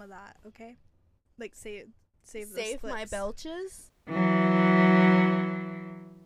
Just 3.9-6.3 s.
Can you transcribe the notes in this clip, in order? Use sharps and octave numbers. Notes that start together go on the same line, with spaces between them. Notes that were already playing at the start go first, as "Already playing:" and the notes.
E3 F#3